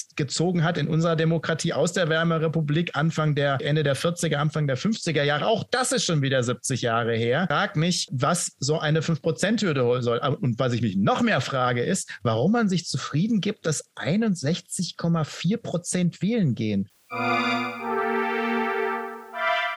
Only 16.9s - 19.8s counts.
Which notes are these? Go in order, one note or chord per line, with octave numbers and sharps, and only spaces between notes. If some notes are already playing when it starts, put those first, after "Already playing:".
A#2 B3 F5 D6 D#6 D7
A#3 G4 A4
E5 F5 B5 D6 G6 A6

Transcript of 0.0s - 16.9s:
gezogen hat in unserer Demokratie aus der Weimarer Republik, Anfang der, Ende der 40er, Anfang der 50er Jahre, auch das ist schon wieder 70 Jahre her. Frag mich, was so eine 5%-Hürde soll. Und was ich mich noch mehr frage, ist, warum man sich zufrieden gibt, dass 61,4 Prozent Prozent wählen gehen.